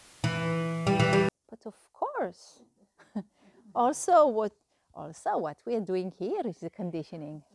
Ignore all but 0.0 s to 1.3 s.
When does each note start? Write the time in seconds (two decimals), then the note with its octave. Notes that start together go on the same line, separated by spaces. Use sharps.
0.24 E3
0.87 G3
0.99 E3
1.13 G3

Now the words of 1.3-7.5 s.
but of course. also, what, also what we are doing here is a conditioning.